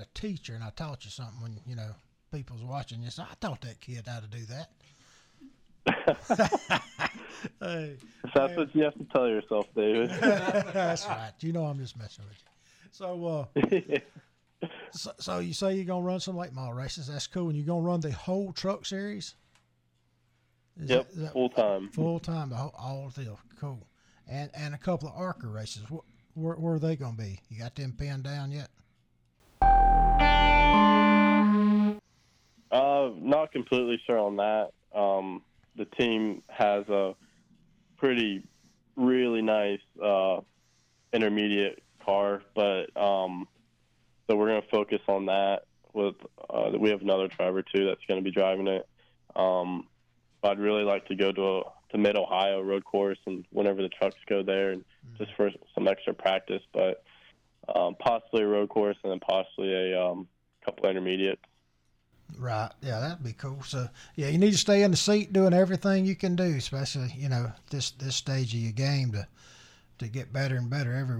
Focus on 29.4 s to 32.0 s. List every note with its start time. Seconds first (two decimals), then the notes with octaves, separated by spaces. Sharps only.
29.62 E1 G5
30.21 D4
30.73 G#3 C6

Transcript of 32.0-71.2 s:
Uh, not completely sure on that. Um, the team has a pretty, really nice uh, intermediate car, but um, so we're going to focus on that. With uh, we have another driver too that's going to be driving it. Um, I'd really like to go to a to Mid Ohio road course and whenever the trucks go there, and just for some extra practice. But um, possibly a road course and then possibly a um, couple intermediates. Right. Yeah, that'd be cool. So yeah, you need to stay in the seat doing everything you can do, especially you know this this stage of your game to to get better and better every